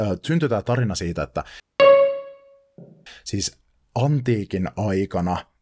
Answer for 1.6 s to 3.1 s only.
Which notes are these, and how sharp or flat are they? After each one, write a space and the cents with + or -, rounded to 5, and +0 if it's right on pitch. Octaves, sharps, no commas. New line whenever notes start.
C#5 -5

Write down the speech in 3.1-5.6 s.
siis antiikin aikana–